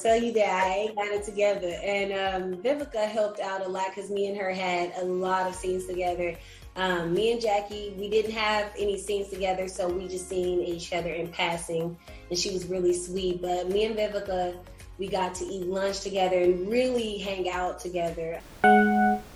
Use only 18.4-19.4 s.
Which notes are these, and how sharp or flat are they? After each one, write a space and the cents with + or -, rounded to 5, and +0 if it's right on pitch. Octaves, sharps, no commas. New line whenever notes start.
G#3 +15 F#5 +0